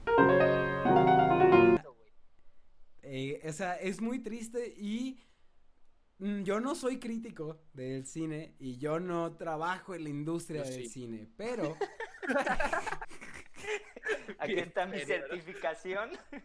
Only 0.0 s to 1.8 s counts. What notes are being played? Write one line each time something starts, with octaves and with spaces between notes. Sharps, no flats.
A#4
C#3 F#3 C5
C#5
D#5
C3 D#3 F#3 F#5
F5
F#5
F5
F4
F#4
A#2 F#3 F4